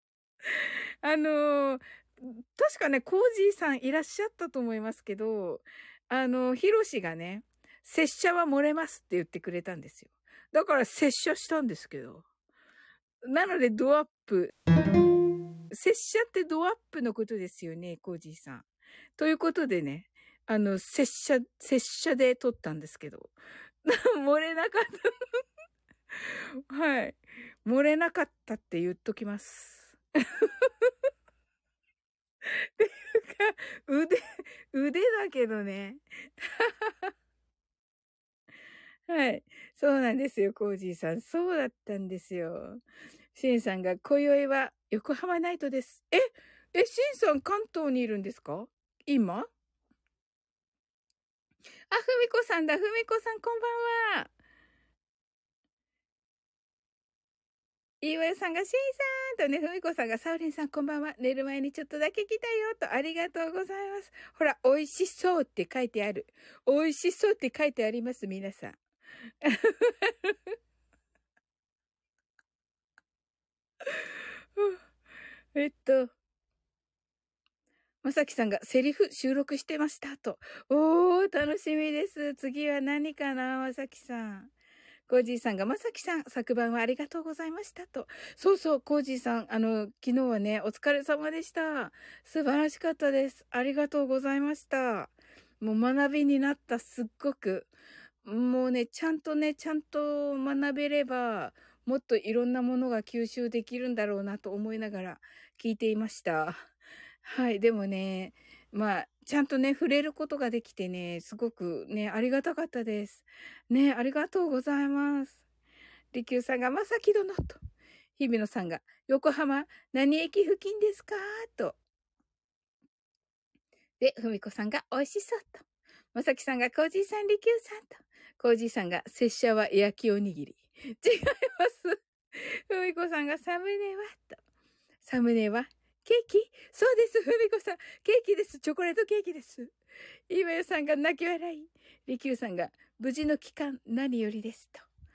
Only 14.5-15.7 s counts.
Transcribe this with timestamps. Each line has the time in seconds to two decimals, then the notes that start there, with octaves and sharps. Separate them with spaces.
14.67 E3
14.76 D#4
14.85 G3
14.94 F4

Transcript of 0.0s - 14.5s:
あのー、確かね、コージーさんいらっしゃったと思いますけど、あの、ヒロシがね、拙者は漏れますって言ってくれたんですよ。だから拙者したんですけど。なのでドアップ。